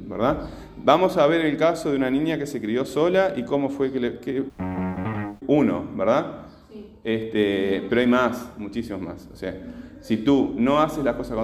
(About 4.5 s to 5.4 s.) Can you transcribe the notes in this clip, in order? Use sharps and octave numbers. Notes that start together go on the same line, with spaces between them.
F#2
F#2
F#2
A2
G#2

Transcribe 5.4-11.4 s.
uno, ¿verdad? Este, pero hay más, muchísimos más. O sea, si tú no haces las cosas con